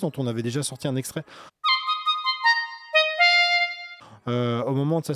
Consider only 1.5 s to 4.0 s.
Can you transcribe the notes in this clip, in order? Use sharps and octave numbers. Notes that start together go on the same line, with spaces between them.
D#6
C6
D#6
D#6
C6
A#5
D#5
F5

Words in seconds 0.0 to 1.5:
dont on avait déjà sorti un extrait